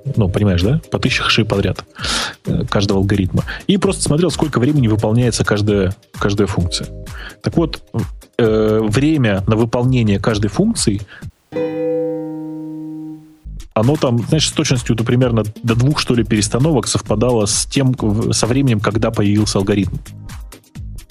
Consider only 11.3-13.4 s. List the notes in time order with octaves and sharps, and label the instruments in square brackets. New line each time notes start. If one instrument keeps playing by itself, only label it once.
[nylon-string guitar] D#3 B4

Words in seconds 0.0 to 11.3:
Ну, понимаешь, да? По тысяче хэшей подряд э, каждого алгоритма. И просто смотрел, сколько времени выполняется каждая, каждая функция. Так вот, э, время на выполнение каждой функции